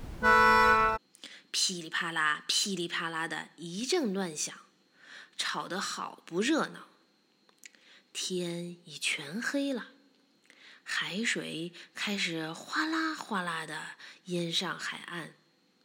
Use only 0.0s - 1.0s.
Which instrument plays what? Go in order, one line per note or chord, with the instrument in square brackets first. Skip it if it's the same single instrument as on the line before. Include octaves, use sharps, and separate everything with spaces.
[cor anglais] A3 [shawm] B4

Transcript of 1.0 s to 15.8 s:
噼里啪啦、噼里啪啦的一阵乱响，吵得好不热闹。天已全黑了，海水开始哗啦哗啦的淹上海岸。